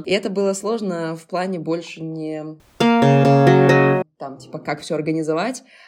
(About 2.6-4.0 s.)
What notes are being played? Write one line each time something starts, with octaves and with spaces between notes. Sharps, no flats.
A#3 F5
C#3
C#3
F#3
F#3 D#5